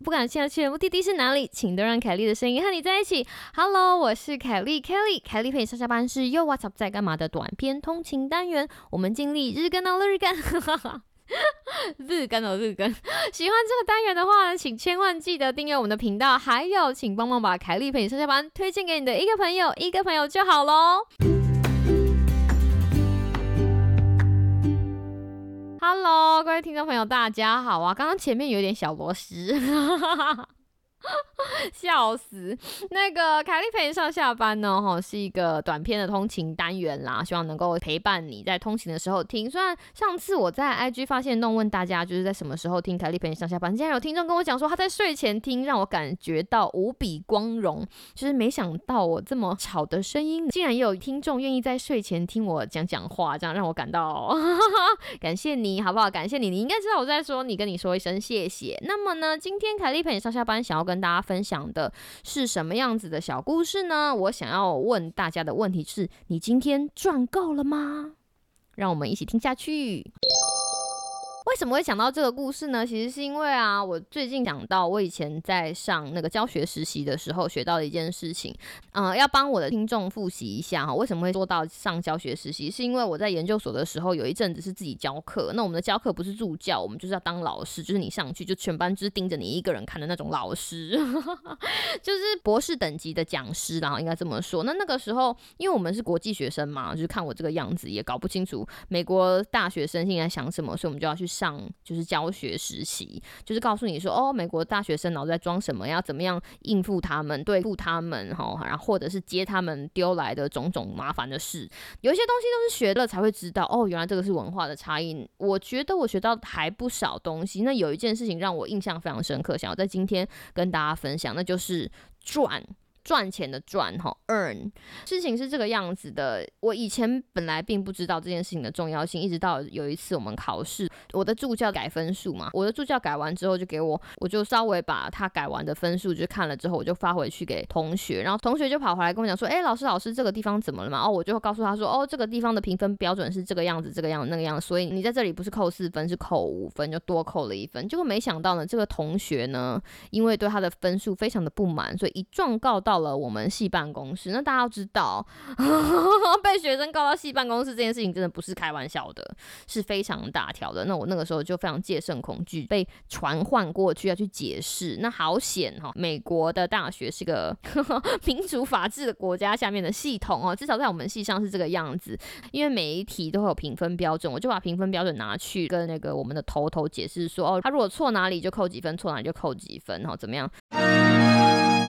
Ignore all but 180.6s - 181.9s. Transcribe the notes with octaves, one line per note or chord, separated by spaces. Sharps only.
A#2 F#3 A#3 D#4 A#5
G#5